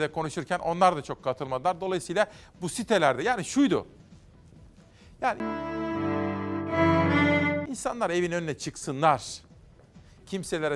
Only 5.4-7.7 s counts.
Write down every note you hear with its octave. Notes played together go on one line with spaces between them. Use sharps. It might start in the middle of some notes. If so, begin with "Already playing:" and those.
Already playing: D2 D3 E4
G2 D3
F#2 C#3 E3 E4
D4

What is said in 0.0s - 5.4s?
de konuşurken onlar da çok katılmadılar. Dolayısıyla bu sitelerde yani şuydu. Yani